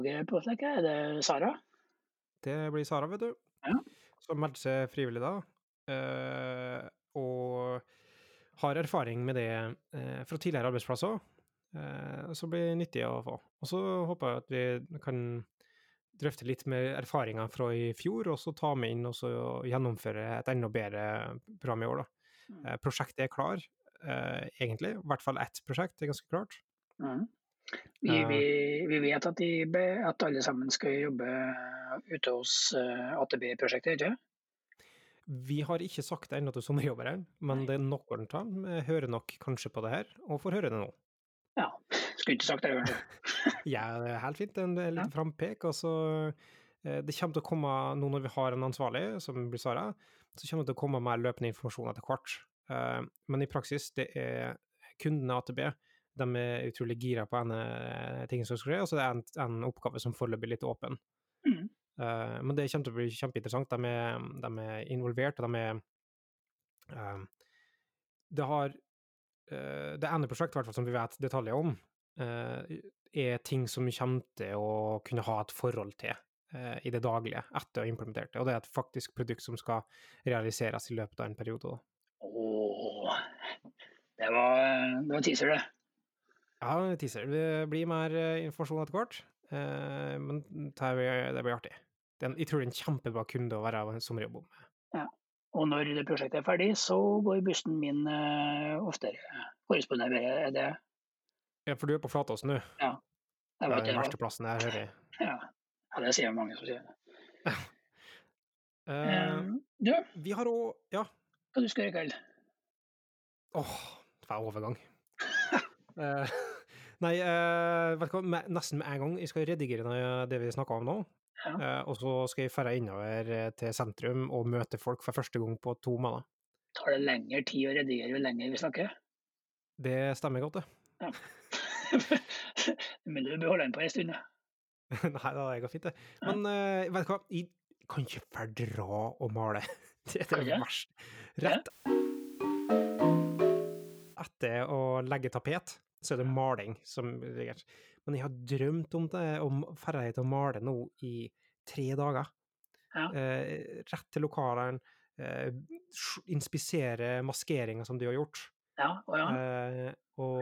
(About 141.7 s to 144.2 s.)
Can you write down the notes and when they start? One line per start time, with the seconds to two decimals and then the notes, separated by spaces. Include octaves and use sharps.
141.86 C4 D4 F#4 A#4
142.40 D4 G4
142.69 A3 D#4 A4 C5 D#5
142.99 E3 C4 D4 F4 D#5
143.39 F#4 G#4 D5 E5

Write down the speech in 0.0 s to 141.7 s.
jeg på flekket. Er det Sara? Det blir Sara, vet du. Ja. Som meldte seg frivillig da. Eh, og har erfaring med det eh, fra tidligere arbeidsplasser. Eh, så blir det nyttig å få. Og så håper jeg at vi kan drøfte litt med erfaringer fra i fjor, og så ta med inn og gjennomføre et enda bedre program i år. Da. Mm. Eh, prosjektet er klar, eh, egentlig. I hvert fall ett prosjekt er ganske klart. Mm. Vi, Eh. vi, vi vet at, de, at alle sammen skal jobbe ute hos eh, AtB-prosjektet, ikke sant? Vi har ikke sagt det ennå til sommerjobberen, men det er noen av dem eh, hører nok kanskje på det her, og får høre det nå. Ja. Skulle ikke sagt det, kanskje. Ja, det er helt fint. En en liten frampek. Og så eh, Det kommer til å komme, nå når vi har en ansvarlig, som blir Sara, så kommer det til å komme mer løpende informasjon etter hvert. Eh, Men i praksis, det er kundene AtB. De er utrolig gira på en ting som skal skje, og så det er en, en oppgave som foreløpig er litt åpen. Eh, men det kommer til å bli kjempeinteressant. De er, de er involvert, og de er eh, Det har eh, Det ene prosjektet, i som vi vet detaljer om, eh, er ting som kommer til å kunne ha et forhold til i det daglige etter å ha implementert det. Og det er et faktisk produkt som skal realiseres i løpet av en periode. Åh, det var, det var teaser, det. Ja, teaser. Det blir mer informasjon etter hvert, men det blir artig. Er jeg tror det er en kjempebra kunde å være sommerjobb om. Og når det prosjektet er ferdig, så går bussen min uh, oftere. Korresponderer med det. Ja, for du er på Flatåsen nå. Det Det er den verste plassen jeg hører. ja. ja, det sier mange som sier det. Eh, du, vi har òg Ja. hva du skal gjøre i kveld? Åh, det var overgang. uh, nei, uh, med, nesten med en gang. Jeg skal redigere det vi snakka om nå. Ja. Eh, og så skal jeg dra innover eh, til sentrum og møte folk for første gang på to måneder. Tar det lengre tid å redigere jo lenger vi snakker? Det stemmer godt, det. Men du beholder den på en stund, da. Nei, det går fint, det. Men uh, vet du hva, jeg kan ikke fordra å male. Det er det verste. Rett